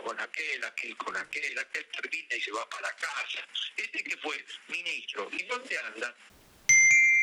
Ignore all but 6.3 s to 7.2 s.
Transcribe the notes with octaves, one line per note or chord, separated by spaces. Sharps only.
C7
D7